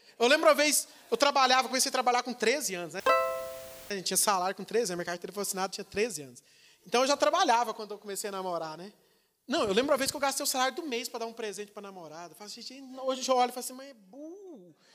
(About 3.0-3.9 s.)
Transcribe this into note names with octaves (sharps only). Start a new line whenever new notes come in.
C5 E5